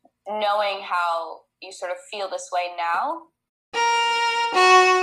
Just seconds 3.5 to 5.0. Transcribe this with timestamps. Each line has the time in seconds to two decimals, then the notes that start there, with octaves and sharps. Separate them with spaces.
3.73 A#4
4.53 F#4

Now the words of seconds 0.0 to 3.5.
knowing how you sort of feel this way now